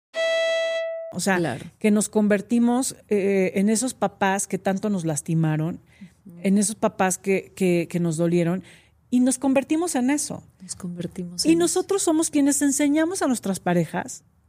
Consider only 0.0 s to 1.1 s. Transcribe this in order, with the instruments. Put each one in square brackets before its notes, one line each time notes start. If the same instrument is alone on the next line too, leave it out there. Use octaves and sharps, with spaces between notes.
[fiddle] E5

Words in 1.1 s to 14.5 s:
O sea, que nos convertimos eh, en esos papás que tanto nos lastimaron, en esos papás que, que, nos dolieron, y nos convertimos en eso. Nos convertimos. Y nosotros somos quienes enseñamos a nuestras parejas